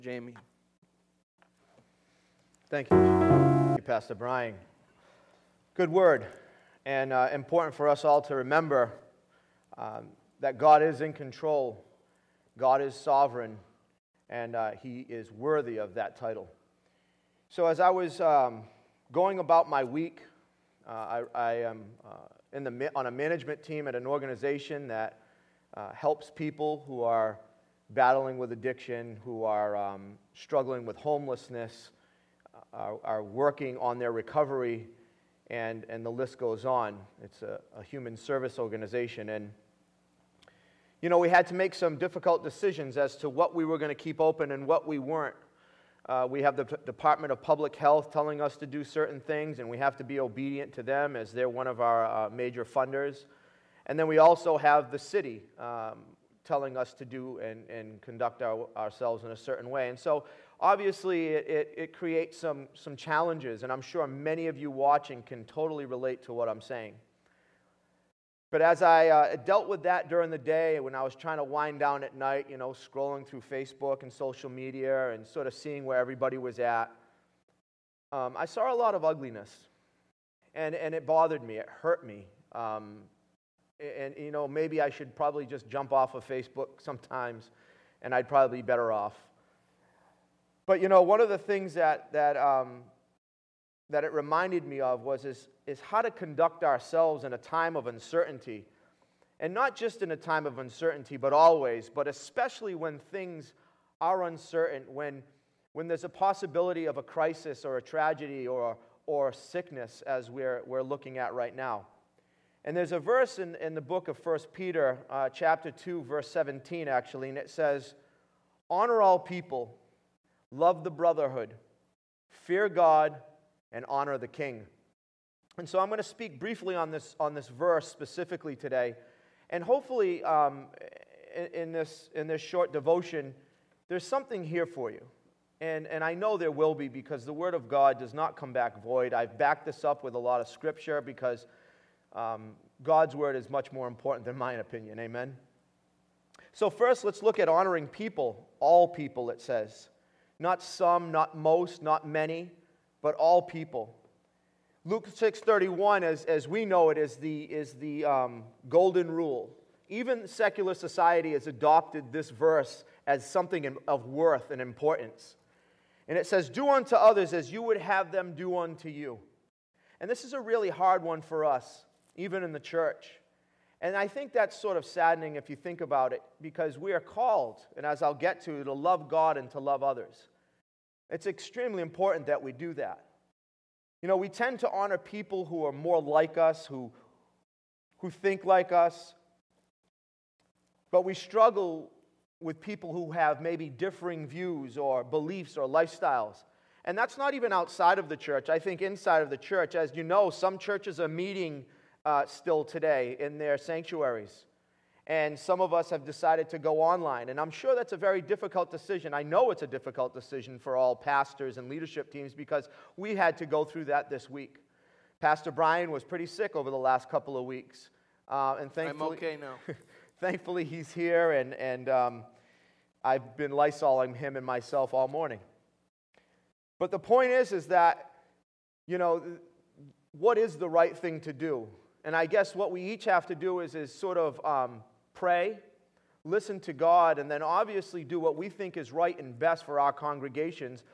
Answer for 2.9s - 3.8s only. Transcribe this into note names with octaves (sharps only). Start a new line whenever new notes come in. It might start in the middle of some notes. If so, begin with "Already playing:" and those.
F#2 E4 F#4
E4
C#3 D#4 F4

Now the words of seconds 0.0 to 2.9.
Jamie. Thank